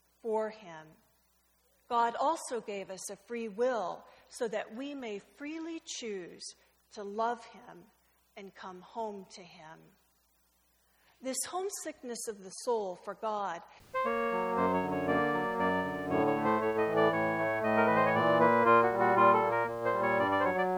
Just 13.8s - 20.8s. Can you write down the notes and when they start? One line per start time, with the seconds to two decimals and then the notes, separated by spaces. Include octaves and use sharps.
13.94 C5
14.05 A#3 C#5
14.32 F#3
14.57 F#2 C5
14.73 C#5
14.83 D3
14.91 C#5
15.08 A#3 D5
15.33 F#3
15.59 F#2 D5
15.84 D3
16.10 A2 C#5
16.27 C#5
16.36 A3
16.45 C5
16.61 A2 C#5
16.78 D#5
16.87 E3
16.96 D5
17.13 A2 C#5
17.39 A3
17.64 A2 D#5
17.77 A#4
17.87 E3 B4
17.96 C5
18.06 C#5
18.15 A#2 D5
18.40 A#3 B4
18.65 A#2 F4
18.83 F#4
18.92 G3
19.00 F#4
19.17 A#2 F4
19.34 A4
19.43 A#3
19.51 A#4
19.68 A#2
19.85 C5
19.93 G3
20.03 C#5
20.19 G2 D5
20.31 D5
20.40 C5
20.44 F#3 C#5
20.58 D5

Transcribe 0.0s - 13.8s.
for Him. God also gave us a free will so that we may freely choose to love Him and come home to Him. This homesickness of the soul for God